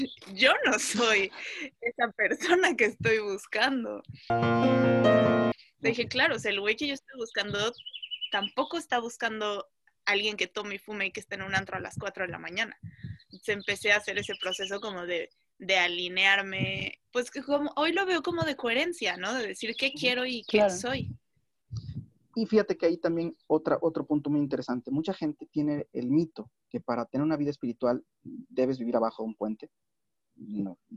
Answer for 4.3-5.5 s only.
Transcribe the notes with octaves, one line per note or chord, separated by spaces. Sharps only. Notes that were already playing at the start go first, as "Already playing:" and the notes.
Already playing: A#2 F5
A#2
C4
A#2
A3 D#5
A#2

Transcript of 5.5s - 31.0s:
Le dije, claro, o sea, el güey que yo estoy buscando tampoco está buscando alguien que tome y fume y que esté en un antro a las 4 de la mañana. Entonces empecé a hacer ese proceso como de, de alinearme, pues que como, hoy lo veo como de coherencia, ¿no? De decir qué quiero y qué Claro. soy. Y fíjate que ahí también otro punto muy interesante. Mucha gente tiene el mito que para tener una vida espiritual debes vivir abajo de un puente. No,